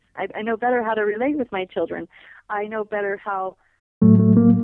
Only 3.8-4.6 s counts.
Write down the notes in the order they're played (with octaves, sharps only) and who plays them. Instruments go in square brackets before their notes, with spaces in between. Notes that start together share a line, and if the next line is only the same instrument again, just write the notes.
[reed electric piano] A2 F#3 A3
A3
A#3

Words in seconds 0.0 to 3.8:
I, I know better how to relate with my children. I know better how